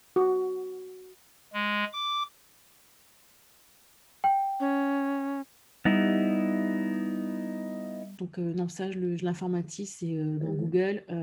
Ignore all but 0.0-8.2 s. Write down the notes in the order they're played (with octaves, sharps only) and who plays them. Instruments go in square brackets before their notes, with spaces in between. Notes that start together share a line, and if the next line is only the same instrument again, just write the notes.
[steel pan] F#4
[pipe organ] G#3
D6
[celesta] G5
[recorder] C#4
[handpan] G3 [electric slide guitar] B3 D#4 E4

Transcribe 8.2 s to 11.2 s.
Donc, non, ça, je l'informatise, c'est dans mmh. Google,